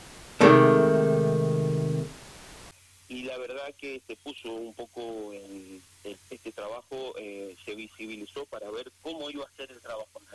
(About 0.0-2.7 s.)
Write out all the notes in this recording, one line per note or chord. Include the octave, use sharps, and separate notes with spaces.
C3 D#3 G#3 A3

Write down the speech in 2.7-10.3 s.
y la verdad que se puso un poco en, este trabajo, eh, se visibilizó para ver cómo iba a ser el trabajo en las